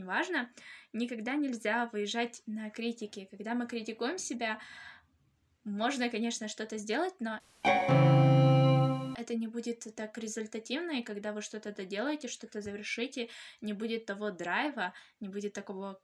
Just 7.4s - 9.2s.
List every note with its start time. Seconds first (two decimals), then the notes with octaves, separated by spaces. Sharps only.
7.65 C#5 F#5 G5
7.88 C#3 E3 C4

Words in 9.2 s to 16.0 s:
это не будет так результативно, и когда вы что-то доделаете, что-то завершите, не будет того драйва, не будет такого